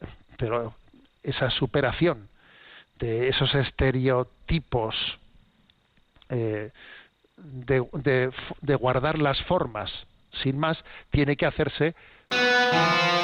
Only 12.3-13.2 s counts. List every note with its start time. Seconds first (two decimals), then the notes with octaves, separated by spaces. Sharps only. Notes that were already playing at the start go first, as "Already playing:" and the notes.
12.32 B3
12.72 E3
12.75 F3